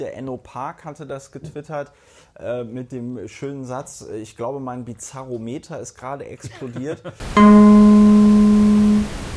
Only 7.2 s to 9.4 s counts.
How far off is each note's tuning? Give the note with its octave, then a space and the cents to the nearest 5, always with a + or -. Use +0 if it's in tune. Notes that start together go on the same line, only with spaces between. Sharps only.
G#3 +15 C6 -15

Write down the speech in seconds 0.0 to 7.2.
der Enno Park hatte das getwittert, äh, mit dem schönen Satz, äh, ich glaube, mein Bizarrometer ist gerade explodiert.